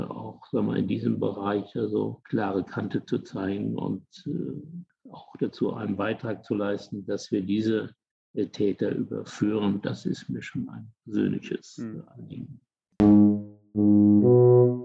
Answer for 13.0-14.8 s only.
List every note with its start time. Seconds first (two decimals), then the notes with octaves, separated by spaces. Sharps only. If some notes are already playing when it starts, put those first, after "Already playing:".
Already playing: G#2
13.76 G#2
14.22 B2